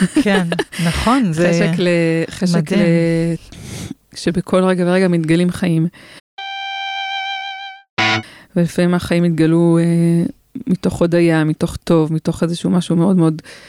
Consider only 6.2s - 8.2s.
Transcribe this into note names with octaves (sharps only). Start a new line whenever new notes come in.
G5
A2 F#5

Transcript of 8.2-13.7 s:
ולפעמים החיים התגלו אה, מתוך הודיה, מתוך טוב, מתוך איזשהו משהו מאוד מאוד